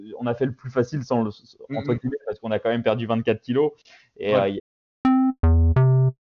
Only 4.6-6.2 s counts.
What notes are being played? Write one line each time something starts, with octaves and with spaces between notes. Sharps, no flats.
C4
E2
C3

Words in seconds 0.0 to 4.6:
on a fait le plus facile sans le, entre guillemets, parce qu'on a quand même perdu 24 kilos. Et